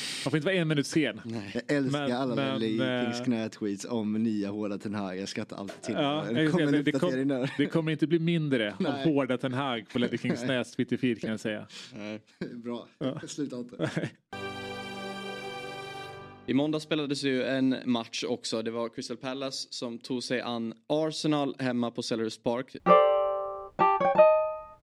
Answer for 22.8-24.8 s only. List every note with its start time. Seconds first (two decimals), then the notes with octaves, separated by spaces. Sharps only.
22.86 G4 A4 C5 D5
23.79 G4 A5
24.00 C#5 G5
24.15 D#5 A5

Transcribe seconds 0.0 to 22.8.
får inte vara en minut sen. Jag älskar Men- alla men, Lee eh, Kings knät-tweets om nya hårda Ten Hag. Jag skrattar alltid till Ja, det. Det kommer det, kom, det kommer inte bli mindre av Nej. hårda Ten Hag på Ledley Kings Näs Twitterfeed kan jag säga. Bra, sluta inte. I måndag spelades ju en match också. Det var Crystal Palace som tog sig an Arsenal hemma på Sellers Park.